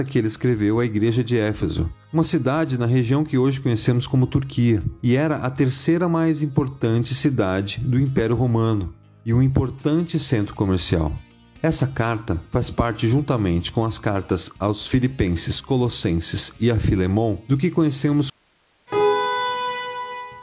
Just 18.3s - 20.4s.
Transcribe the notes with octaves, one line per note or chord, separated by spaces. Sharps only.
G#4 B4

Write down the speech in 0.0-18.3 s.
que ele escreveu à igreja de Éfeso, uma cidade na região que hoje conhecemos como Turquia, e era a terceira mais importante cidade do Império Romano e um importante centro comercial. Essa carta faz parte, juntamente com as cartas aos Filipenses, Colossenses e a Filemon, do que conhecemos